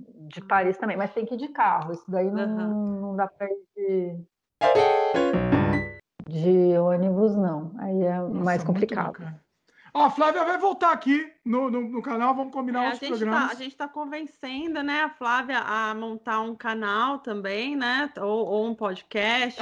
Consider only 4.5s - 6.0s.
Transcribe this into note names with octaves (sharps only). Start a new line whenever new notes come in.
A#4 C5 D5 E5 F5 G#5
G#4 A4 C#5 D#5 F#5 G5
C#4 F4 B4 C#5
B1
C#2 G2
B6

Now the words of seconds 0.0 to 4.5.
de Paris também, mas tem que ir de carro. Isso daí não, uhum. não dá para ir de,